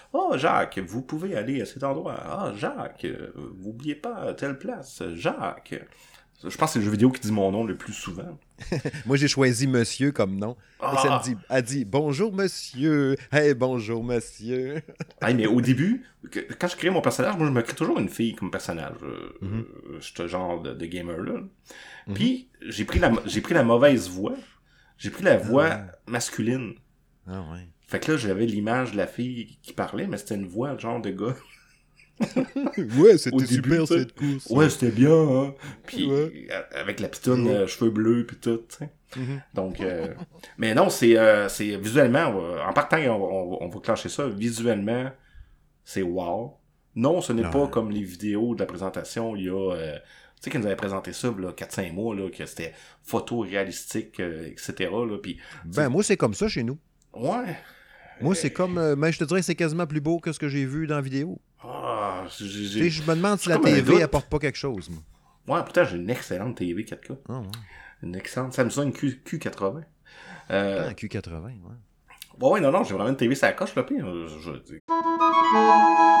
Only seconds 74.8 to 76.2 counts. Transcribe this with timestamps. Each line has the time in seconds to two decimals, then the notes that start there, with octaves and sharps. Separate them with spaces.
74.89 E4
75.04 E4
75.20 E4 D#6
75.32 C#6
75.36 E4
75.43 B5
75.51 A3 G#5
75.67 E4
75.82 E4
75.97 E4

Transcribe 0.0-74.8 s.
«Oh, Jacques, vous pouvez aller à cet endroit. Ah, Jacques, euh, vous oubliez pas telle place. Jacques.» Je pense que c'est le jeu vidéo qui dit mon nom le plus souvent. Moi, j'ai choisi monsieur comme nom. Ah! Ça me dit, elle dit bonjour monsieur. Hey, bonjour monsieur. Hey, mais au début, que- quand je crée mon personnage, moi, je me crée toujours une fille comme personnage. Euh, Mhm. euh, ce genre de, de gamer-là. Puis, j'ai pris, la, pris la mauvaise voix. J'ai pris la voix masculine. Ah ouais. Fait que là, j'avais l'image de la fille qui parlait, mais c'était une voix genre de gars. Ouais, c'était super cette course. Ouais, c'était bien, hein. Puis, Ouais. euh, avec la pitoune, Ouais. euh, cheveux bleus, puis tout, tu sais. Mhm. Donc, euh, mais non, c'est, euh, c'est visuellement, en partant, on, va- on, va- on va clencher ça. Visuellement, c'est wow. Non, ce n'est pas comme les vidéos de la présentation. Il y a, euh, tu sais, qu'ils nous avaient présenté ça, là, 4-5 mois, là, que c'était photo réalistique, euh, etc., là. Puis, Ben, moi, c'est comme ça chez nous. ouais. Moi, c'est comme. euh, mais je te dirais, c'est quasiment plus beau que ce que j'ai vu dans la vidéo. Ah, je me demande si la un TV apporte pas quelque chose, moi. ouais, pourtant, j'ai une excellente TV 4K. Ah, ouais. Une excellente Samsung Q, Q80. Euh, Ah, Q80, ouais. Bon, ouais, non, non, j'ai vraiment une TV ça coche, là, puis euh, je, je,